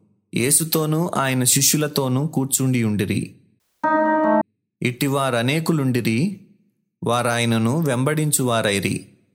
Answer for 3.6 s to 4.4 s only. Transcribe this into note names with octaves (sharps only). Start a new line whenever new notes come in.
D#4
D5
A3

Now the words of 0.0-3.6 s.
యేసుతోనూ ఆయన శిష్యులతోనూ కూర్చుండి ఉండిరి.